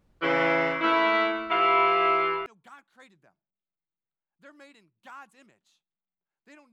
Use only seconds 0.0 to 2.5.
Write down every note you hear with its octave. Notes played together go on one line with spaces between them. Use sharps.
C#3 E3
A3 A#3 E4
E3 E4 F4 G4 F5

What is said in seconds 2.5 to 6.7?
know God created them. They're made in God's image. They don't